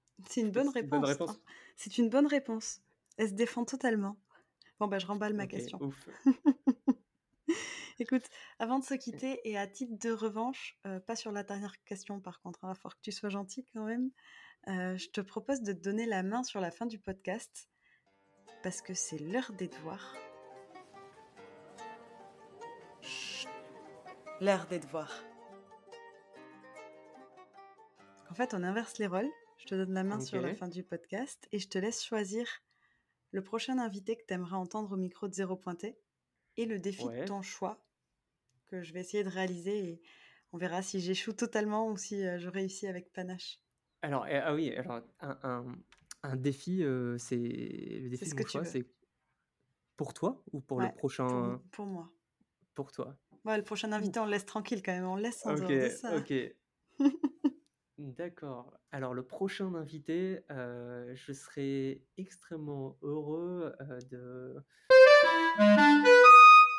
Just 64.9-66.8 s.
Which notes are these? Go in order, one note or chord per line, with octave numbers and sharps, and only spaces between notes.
C5
D5
E4
G#3
D4
B4
D#6